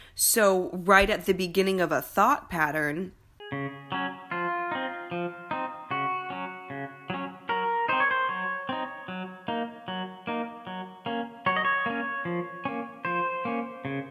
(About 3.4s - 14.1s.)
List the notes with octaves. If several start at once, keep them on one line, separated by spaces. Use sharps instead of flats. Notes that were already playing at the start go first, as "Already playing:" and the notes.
Already playing: G#4
C#3
F#3 C#4
F3 F4
C4 D#4
F3
C4 D#4
C#3 F#4
F#3 C#4
C#3
F#3 C#4
F#3 A#4
C4 D#4 C5
C#5
C5
F#3 C#5
C4 D#4
F#3
A#3 D#4
F#3
A#3 D#4
F#3
A#3 C#4
F#3 C#5
D#5
C#5
A#3 C#4
F3
A#3 C#4
F3 C5
A#3 C#4
C#3